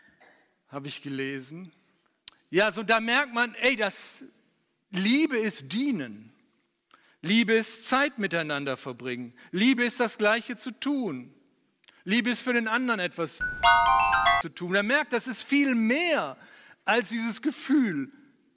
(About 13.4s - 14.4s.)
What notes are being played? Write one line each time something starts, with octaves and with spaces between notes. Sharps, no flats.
F#6
F5 A#5 C#6 D#6 F6 F#6
G5 C6
A5
D#6 F6 G6
F5 C#6 A6 B6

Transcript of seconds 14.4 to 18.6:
zu tun. Er merkt, das ist viel mehr als dieses Gefühl.